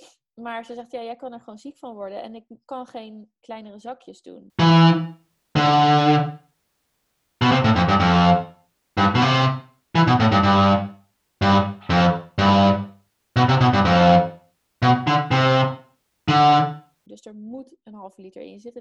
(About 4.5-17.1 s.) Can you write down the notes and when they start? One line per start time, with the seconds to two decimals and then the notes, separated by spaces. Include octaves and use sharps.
4.59 E3
5.56 D3
7.42 B2
7.51 C3
7.64 A2
7.76 F2
7.88 G2
8.00 F2
8.97 G2
9.15 B2
9.22 C3
9.95 E3
10.07 B2
10.20 A2
10.32 G2
10.43 G2
11.42 G2
11.90 F2
12.38 G2
13.36 B2
13.49 C3
13.60 B2
13.73 G2
13.85 F2
14.82 B2
15.07 D3
15.31 C3
16.28 D3